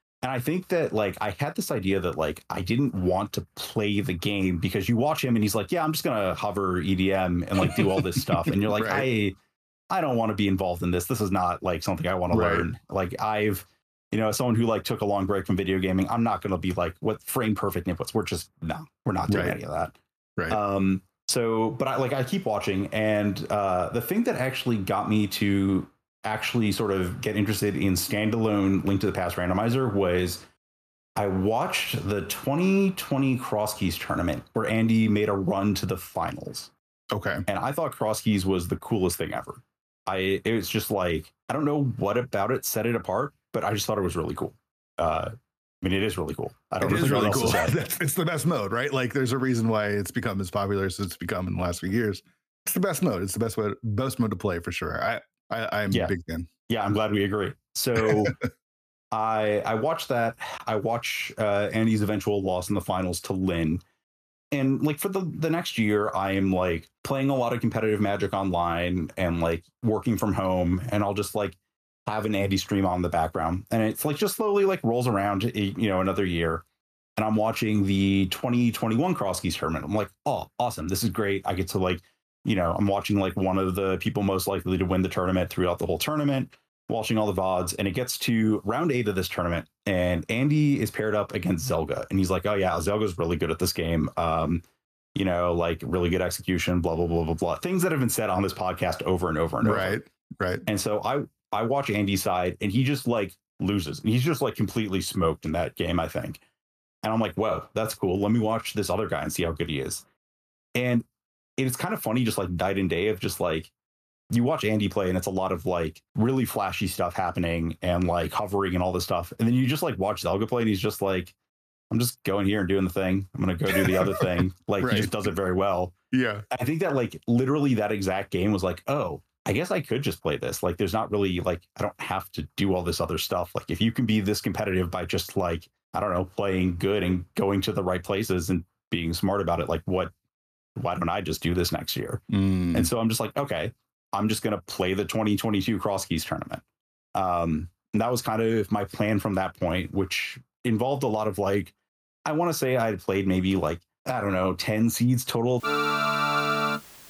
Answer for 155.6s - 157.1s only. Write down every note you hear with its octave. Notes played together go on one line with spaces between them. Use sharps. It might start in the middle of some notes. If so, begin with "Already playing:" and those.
D3 A3 D6 E6 F6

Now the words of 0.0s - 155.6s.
And I think that like I had this idea that like I didn't want to play the game because you watch him and he's like, yeah, I'm just gonna hover EDM and like do all this stuff, and you're like, Right. I I don't want to be involved in this. This is not like something I want to Right. learn. Like I've you know, as someone who like took a long break from video gaming, I'm not gonna be like what frame perfect inputs. We're just no, we're not doing Right. any of that. right. Um, so, but I like I keep watching, and uh, the thing that actually got me to actually sort of get interested in standalone Link to the Past randomizer was I watched the 2020 Cross Keys tournament where Andy made a run to the finals. Okay. And I thought Cross Keys was the coolest thing ever. I it was just like I don't know what about it set it apart, but I just thought it was really cool. Uh, I mean, it is really cool. I don't It is really cool. it's the best mode, right? Like, there's a reason why it's become as popular as it's become in the last few years. It's the best mode. It's the best way, best mode to play for sure. I, I I'm Yeah. a big fan. Yeah, I'm glad we agree. So I I watched that. I watch uh, Andy's eventual loss in the finals to Lynn. And like for the the next year, I am like playing a lot of competitive magic online and like working from home, and I'll just like have an Andy stream on the background. And it's like just slowly like rolls around you know, another year. And I'm watching the 2021 Cross Keys tournament. I'm like, oh, awesome. This is great. I get to like, you know, I'm watching like one of the people most likely to win the tournament throughout the whole tournament watching all the VODs, and it gets to round eight of this tournament, and Andy is paired up against Zelga, and he's like, "Oh yeah, Zelga's really good at this game. Um, you know, like really good execution, blah blah blah blah blah. Things that have been said on this podcast over and over and over. Right. Right. And so I I watch Andy's side, and he just like loses, and he's just like completely smoked in that game. I think, and I'm like, "Whoa, that's cool. Let me watch this other guy and see how good he is." And it's kind of funny, just like night and day of just like you watch Andy play and it's a lot of like really flashy stuff happening and like hovering and all this stuff. And then you just like watch Zelga play and he's just like, I'm just going here and doing the thing. I'm going to go do the other thing. Like Right. he just does it very well. Yeah. I think that like literally that exact game was like, oh, I guess I could just play this. Like there's not really like, I don't have to do all this other stuff. Like if you can be this competitive by just like, I don't know, playing good and going to the right places and being smart about it, like what, why don't I just do this next year? Mm. And so I'm just like, okay, I'm just going to play the 2022 Cross Keys tournament. Um, and that was kind of my plan from that point, which involved a lot of like, I want to say I had played maybe like, I don't know, 10 seeds total